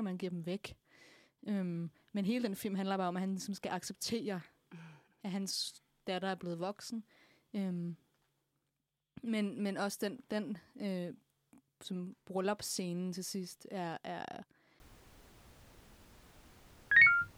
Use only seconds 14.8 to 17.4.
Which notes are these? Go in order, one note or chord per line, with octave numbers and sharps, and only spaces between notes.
G#6
A#6
C#7
F6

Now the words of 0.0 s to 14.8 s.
At man giver dem væk. Øhm, men hele den film handler bare om, at han ligesom skal acceptere, at hans datter er blevet voksen. Øhm, men, men også den, den øh, som bryllupsscenen til sidst er, er